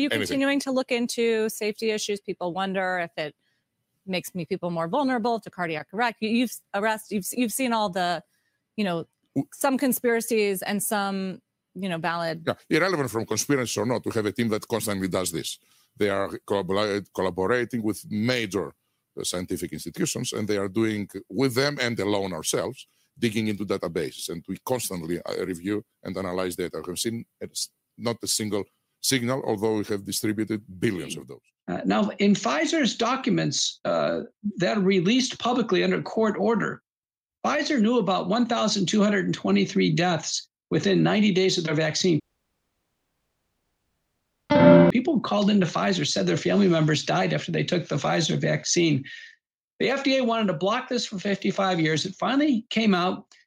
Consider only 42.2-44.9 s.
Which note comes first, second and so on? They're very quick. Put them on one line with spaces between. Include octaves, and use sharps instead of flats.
D4 C4 F3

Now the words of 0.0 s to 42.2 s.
you Anything. continuing to look into safety issues? People wonder if it makes me people more vulnerable to cardiac arrest. You- You've arrest. You've you've seen all the, you know, some conspiracies and some, you know, valid. Yeah, irrelevant from conspiracy or not, we have a team that constantly does this. They are collabora- collaborating with major uh, scientific institutions, and they are doing with them and alone ourselves, digging into databases, and we constantly uh, review and analyze data. We have seen not a single signal, although we have distributed billions of those. Uh, now, in Pfizer's documents uh, that are released publicly under court order, Pfizer knew about 1,223 deaths within 90 days of their vaccine.